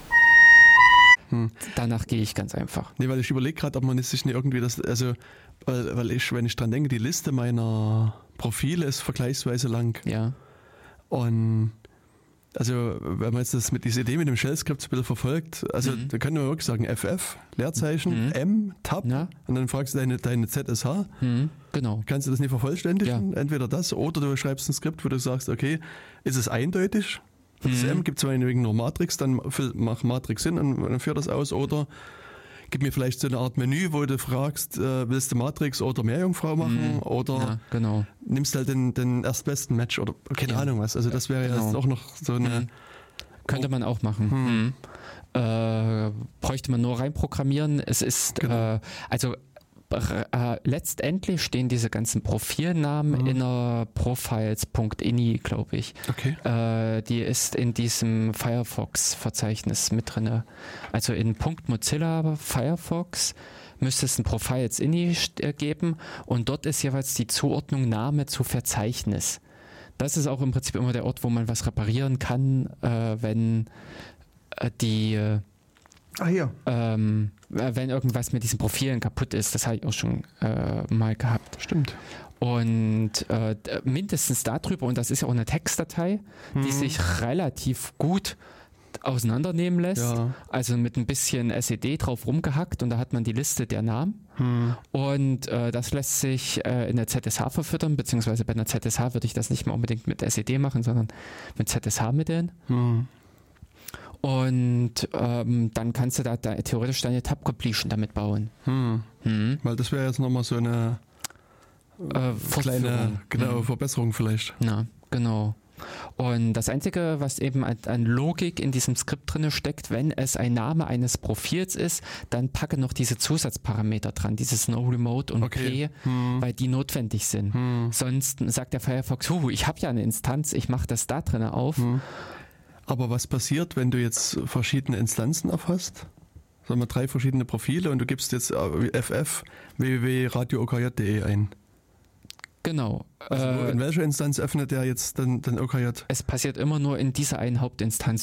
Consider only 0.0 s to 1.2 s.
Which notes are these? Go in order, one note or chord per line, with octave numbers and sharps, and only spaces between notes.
A#5
B5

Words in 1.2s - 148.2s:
Hm. Danach gehe ich ganz einfach. Nee, weil ich überlege gerade, ob man es sich nicht irgendwie das, also, weil, weil ich, wenn ich dran denke, die Liste meiner Profile ist vergleichsweise lang. Ja. Und also, wenn man jetzt das mit dieser Idee mit dem Shell-Skript so ein bisschen verfolgt, also Mhm. da können wir wirklich sagen FF, Leerzeichen, Mhm. M, Tab Ja. und dann fragst du deine, deine ZSH. Hm, genau. Kannst du das nicht vervollständigen? Entweder das oder du schreibst ein Skript, wo du sagst, okay, ist es eindeutig? Das Mhm. M gibt es meinetwegen nur Matrix, dann mach Matrix hin und dann führ das aus. Oder gib mir vielleicht so eine Art Menü, wo du fragst, äh, willst du Matrix oder Meerjungfrau machen? Oder Mhm. Ja, genau. nimmst halt den, den erstbesten Match oder keine Ja. Ahnung was. Also das wäre ja Genau. auch noch so eine. Mhm. Könnte man auch machen. Hm. Hm. Äh, bräuchte man nur reinprogrammieren. Es ist, Genau. äh, also äh, letztendlich stehen diese ganzen Profilnamen Mhm. in einer profiles.ini, glaube ich. Okay. Äh, die ist in diesem Firefox-Verzeichnis mit drinne. Also in .mozilla Firefox müsste es ein Profiles ini äh, geben und dort ist jeweils die Zuordnung Name zu Verzeichnis. Das ist auch im Prinzip immer der Ort, wo man was reparieren kann, äh, wenn äh, die äh, Ah, hier. ähm, äh, wenn irgendwas mit diesen Profilen kaputt ist. Das habe ich auch schon äh, mal gehabt. Stimmt. Und äh, mindestens darüber, und das ist ja auch eine Textdatei, die Mhm. sich relativ gut auseinandernehmen lässt. Ja. Also mit ein bisschen SED drauf rumgehackt und da hat man die Liste der Namen. Hm. Und äh, das lässt sich äh, in der ZSH verfüttern, beziehungsweise bei einer ZSH würde ich das nicht mehr unbedingt mit SED machen, sondern mit ZSH-Mitteln. Hm. Und ähm, dann kannst du da, da theoretisch deine Tab-Completion damit bauen. Hm. Hm. Weil das wäre jetzt nochmal so eine Äh, kleine genau, Hm. Verbesserung vielleicht. Na, genau. Und das Einzige, was eben an, an Logik in diesem Skript drinne steckt, wenn es ein Name eines Profils ist, dann packe noch diese Zusatzparameter dran, dieses No Remote und Okay. P, Hm. weil die notwendig sind. Hm. Sonst sagt der Firefox, hu, ich habe ja eine Instanz, ich mache das da drinne auf. Hm. Aber was passiert, wenn du jetzt verschiedene Instanzen aufhast? Sagen wir drei verschiedene Profile und du gibst jetzt äh, ff www.radiookj.de ein. Genau. Also Äh, in welcher Instanz öffnet der jetzt dann den OKJ? es passiert immer nur in dieser einen Hauptinstanz.